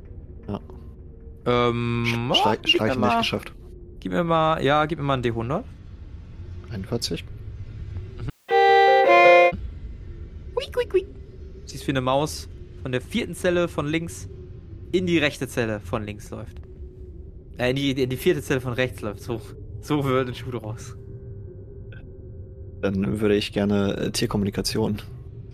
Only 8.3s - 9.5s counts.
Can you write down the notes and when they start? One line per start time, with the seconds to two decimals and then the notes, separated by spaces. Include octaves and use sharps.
8.50 G4 A#4
8.69 A#4
8.87 C5
9.06 F4 C#5
9.25 C5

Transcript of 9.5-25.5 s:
Quick, quick, quick. Siehst wie eine Maus von der vierten Zelle von links in die rechte Zelle von links läuft. Äh, in die, in die vierte Zelle von rechts läuft. So, so wird ein Schuh raus. Dann würde ich gerne äh, Tierkommunikation